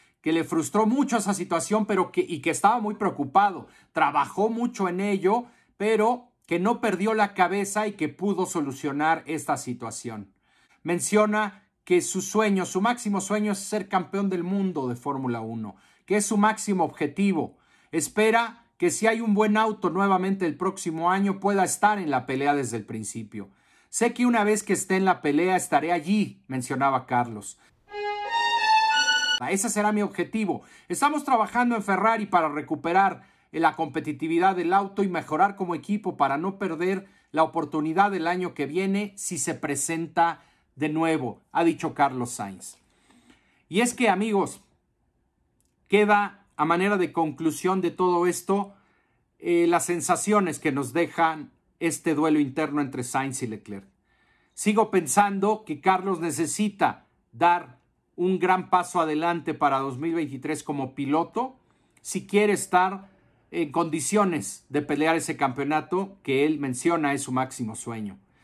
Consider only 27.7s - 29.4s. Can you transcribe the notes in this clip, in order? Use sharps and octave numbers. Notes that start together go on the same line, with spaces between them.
G#4
A#5
A5
F#6